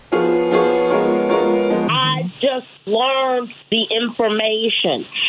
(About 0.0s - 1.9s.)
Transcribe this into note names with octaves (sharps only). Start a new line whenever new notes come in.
F3 B3 F4 G#4 C#5
F3 B3 F4 G#4 C#5
G#3 B3 F4 A#4 C#5
G#3 B3 F4 A#4 C#5
F3 G#3 B3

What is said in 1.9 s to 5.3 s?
I just learned the information.